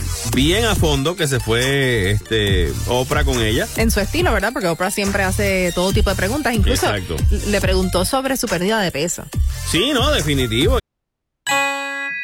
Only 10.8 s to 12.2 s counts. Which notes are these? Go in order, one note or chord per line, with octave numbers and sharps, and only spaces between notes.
C#4 G#5 B5 G#6 B6 D#7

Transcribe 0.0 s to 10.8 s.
bien a fondo que se fue este Oprah con ella. En su estilo, ¿verdad? Porque Oprah siempre hace todo tipo de preguntas. Incluso Exacto. le preguntó sobre su pérdida de peso. Sí, no, definitivo.